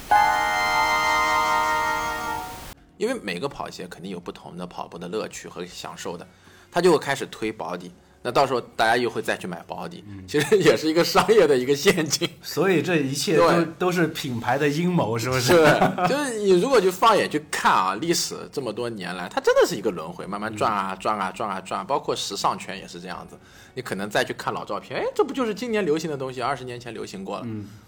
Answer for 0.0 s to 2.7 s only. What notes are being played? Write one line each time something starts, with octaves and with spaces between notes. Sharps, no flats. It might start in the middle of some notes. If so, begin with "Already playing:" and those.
A#3 D#4 F#5 G#5 A5 C6